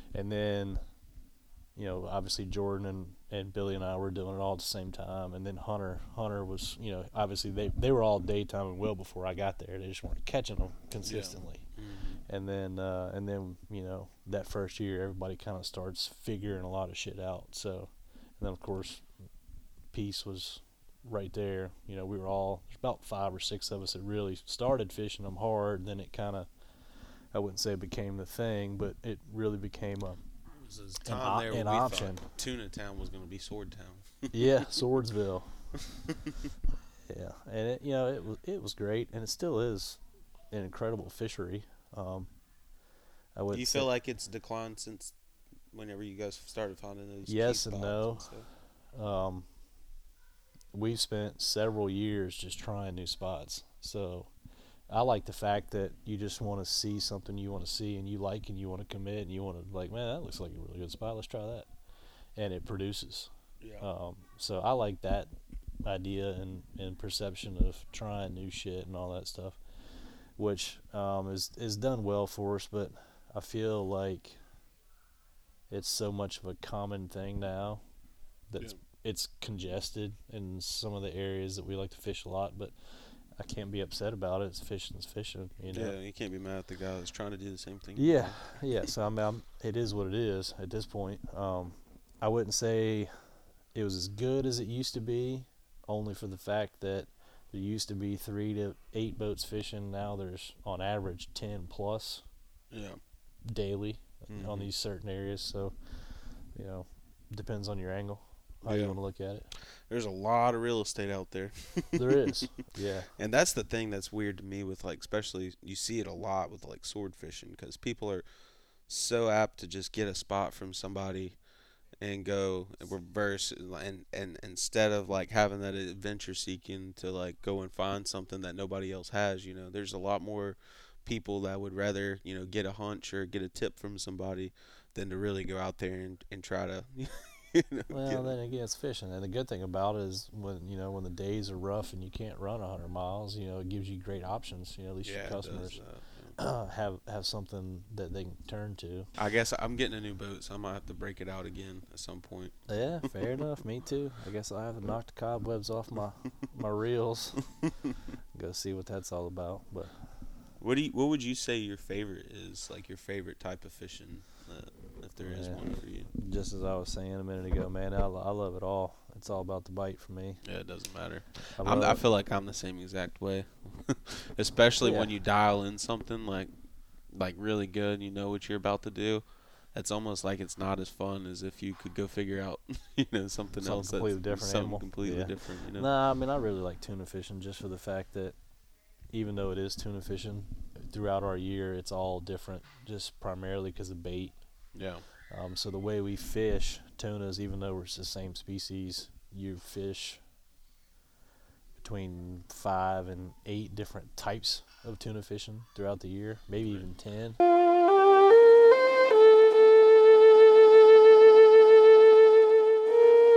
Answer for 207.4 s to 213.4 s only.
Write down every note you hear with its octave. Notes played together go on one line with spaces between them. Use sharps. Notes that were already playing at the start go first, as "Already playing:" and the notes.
Already playing: F4
G4
A#4
C5
A4
A4
A#4